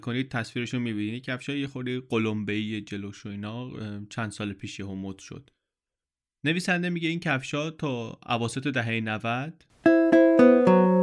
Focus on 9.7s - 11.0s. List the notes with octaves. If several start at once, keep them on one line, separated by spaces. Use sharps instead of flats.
E4 C5
E4 C5
B3 C5
F#3